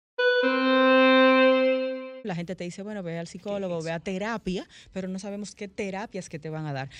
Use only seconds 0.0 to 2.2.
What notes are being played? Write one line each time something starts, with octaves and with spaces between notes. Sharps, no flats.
B4
C4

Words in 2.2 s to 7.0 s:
La gente te dice, bueno, ve al psicólogo, ve a terapia, pero no sabemos qué terapias que te van a dar.